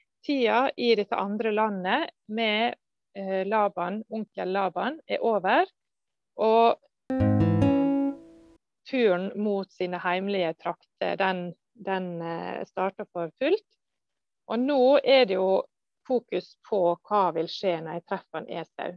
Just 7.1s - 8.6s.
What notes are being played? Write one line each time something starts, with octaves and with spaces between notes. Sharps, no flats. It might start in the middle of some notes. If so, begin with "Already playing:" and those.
Already playing: C4
G#2
E3
C#4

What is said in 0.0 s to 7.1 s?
Tida i dette andre landet med eh, Laban, onkel Laban er over. Og